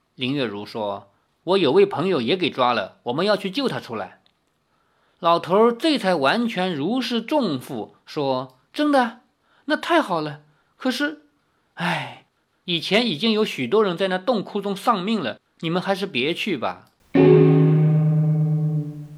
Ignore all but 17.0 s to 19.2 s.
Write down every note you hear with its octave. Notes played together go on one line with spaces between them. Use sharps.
D3 D#3 C#4 F#4 G#4 A#4